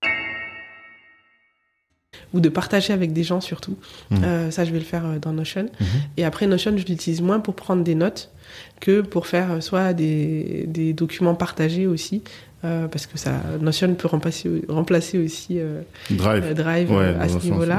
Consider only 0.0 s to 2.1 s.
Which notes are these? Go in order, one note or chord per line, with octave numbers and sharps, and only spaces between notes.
A#6 C7 C#7 E7 F7